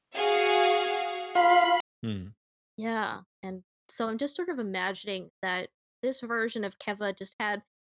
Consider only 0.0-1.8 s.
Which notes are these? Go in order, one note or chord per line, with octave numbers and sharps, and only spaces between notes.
F#4 G#4 F5
F4 F5 B5 C6